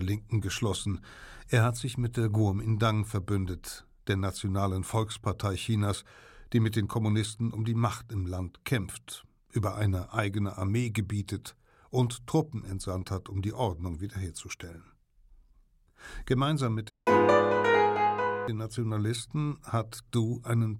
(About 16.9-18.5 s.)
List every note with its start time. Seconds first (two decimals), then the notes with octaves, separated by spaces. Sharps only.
17.07 G#2 F3 G#3 B3 B4
17.29 D5
17.51 B4
17.64 A#4
17.74 G#4
17.96 G#4
18.18 B4